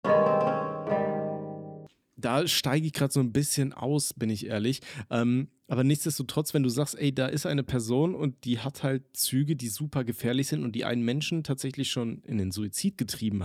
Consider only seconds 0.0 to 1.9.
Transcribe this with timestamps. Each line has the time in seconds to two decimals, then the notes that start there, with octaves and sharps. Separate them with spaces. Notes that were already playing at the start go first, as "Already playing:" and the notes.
0.04 G2 D#3 G#3 C#4
0.26 C4
0.41 C4
0.47 C#4
0.87 G#2 D#3 G3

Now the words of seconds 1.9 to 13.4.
da steige ich gerade so ein bisschen aus, bin ich ehrlich. Ähm, aber nichtsdestotrotz, wenn du sagst, ey, da ist eine Person und die hat halt Züge, die super gefährlich sind und die einen Menschen tatsächlich schon in den Suizid getrieben